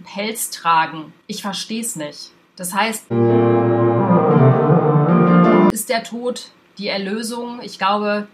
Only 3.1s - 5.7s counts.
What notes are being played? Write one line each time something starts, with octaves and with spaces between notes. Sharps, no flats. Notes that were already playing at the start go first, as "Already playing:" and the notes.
Already playing: A#2 G3 A#3
A3 C4
G3
F3
D#3
D3 A#3
C3 A3
D#3
D3
F3
D#3
D3
F3 G3 A#3
D4 F4
A3 D4 F4
G3